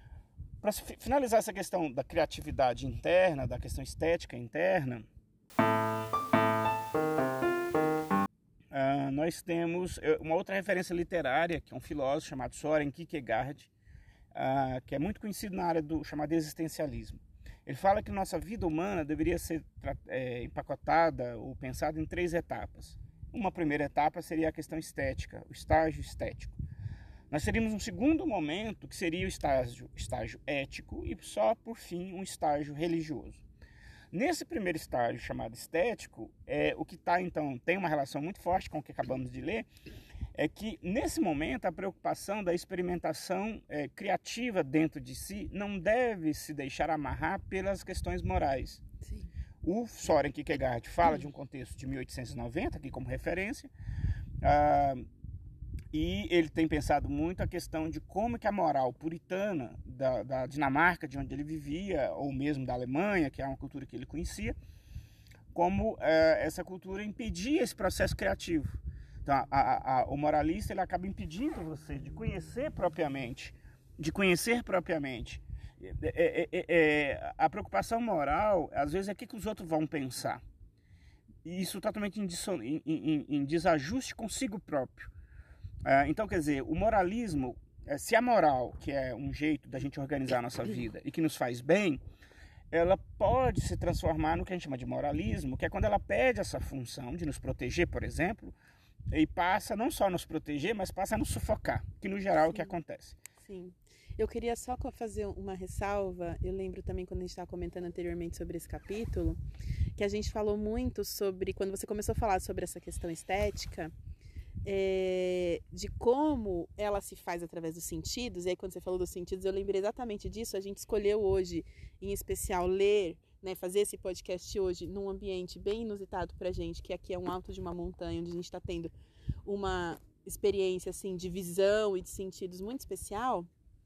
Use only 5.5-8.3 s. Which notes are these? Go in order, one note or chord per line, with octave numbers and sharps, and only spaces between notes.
A2
D6
A2
A5
D#3
C3
F4
D#3
G2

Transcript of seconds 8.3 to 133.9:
uh, nós temos eh, uma outra referência literária, que é um filósofo chamado Soren Kierkegaard, uh, que é muito conhecido na área do chamado existencialismo. Ele fala que nossa vida humana deveria ser é, empacotada ou pensada em três etapas. Uma primeira etapa seria a questão estética, o estágio estético. Nós teríamos um segundo momento que seria o estágio, estágio ético e só por fim um estágio religioso. Nesse primeiro estágio chamado estético, é, o que está então tem uma relação muito forte com o que acabamos de ler, é que nesse momento a preocupação da experimentação é, criativa dentro de si não deve se deixar amarrar pelas questões morais. Sim. O Soren Kierkegaard fala de um contexto de 1890 aqui como referência. Ah, e ele tem pensado muito a questão de como que a moral puritana da, da, Dinamarca, de onde ele vivia, ou mesmo da Alemanha, que é uma cultura que ele conhecia, como é, essa cultura impedia esse processo criativo. Então, a, a, o moralista ele acaba impedindo você de conhecer propriamente, de conhecer propriamente. É, é a preocupação moral, às vezes, é o que, que os outros vão pensar. E isso totalmente em, em, em, em desajuste consigo próprio. É, então, quer dizer, o moralismo, é, se a moral, que é um jeito da gente organizar a nossa vida e que nos faz bem, ela pode se transformar no que a gente chama de moralismo, que é quando ela pede essa função de nos proteger, por exemplo, e passa não só a nos proteger, mas passa a nos sufocar, que no geral Sim. é o que acontece. Sim. Eu queria só fazer uma ressalva. Eu lembro também quando a gente estava comentando anteriormente sobre esse capítulo, que a gente falou muito sobre, quando você começou a falar sobre essa questão estética, é, de como ela se faz através dos sentidos. E aí, quando você falou dos sentidos, eu lembrei exatamente disso. A gente escolheu hoje, em especial, ler, né, fazer esse podcast hoje num ambiente bem inusitado para gente, que aqui é um alto de uma montanha, onde a gente está tendo uma experiência assim de visão e de sentidos muito especial.